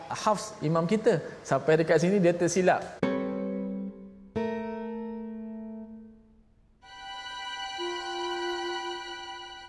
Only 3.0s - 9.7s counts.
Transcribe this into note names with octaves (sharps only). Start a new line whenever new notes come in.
G3 C4 A4 B4 C#5
A3 A#4
G5 B5 F#6
F4